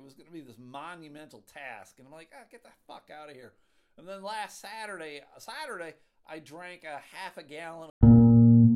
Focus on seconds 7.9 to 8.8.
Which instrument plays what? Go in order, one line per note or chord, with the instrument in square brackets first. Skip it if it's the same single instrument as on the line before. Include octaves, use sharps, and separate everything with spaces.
[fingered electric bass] A#2